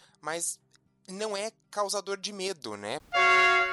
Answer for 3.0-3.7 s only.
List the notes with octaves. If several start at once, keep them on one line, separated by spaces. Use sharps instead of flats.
F#4 C#5 F5